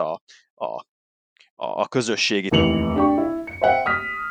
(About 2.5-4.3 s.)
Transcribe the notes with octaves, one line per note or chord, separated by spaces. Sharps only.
F1 D#2 E3 C#7 F7 F#7
D4 G4 C#6
E4
C#7
C5 E5 F#5 G5
D#6 F6 B6